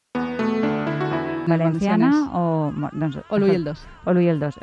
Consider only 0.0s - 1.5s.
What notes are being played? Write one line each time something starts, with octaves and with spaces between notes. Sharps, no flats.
E2 B3
B2 A3
D2 D4
D3 E4
F#4
E2 E4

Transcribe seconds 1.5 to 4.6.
Valenciana o... Doncs, O l'1 i el 2. O l'1 i el 2.